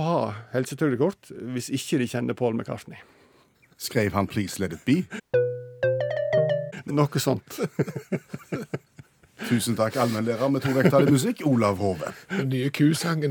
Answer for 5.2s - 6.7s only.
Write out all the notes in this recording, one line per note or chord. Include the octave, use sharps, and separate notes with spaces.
B2 B4
B2 C5
D5
D#5
D5
C3 D#3 D#5
D5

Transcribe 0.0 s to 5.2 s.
ha helsetrygdekort hvis ikke de kjenner Paul McCartney. Skrev han 'Please let it be'?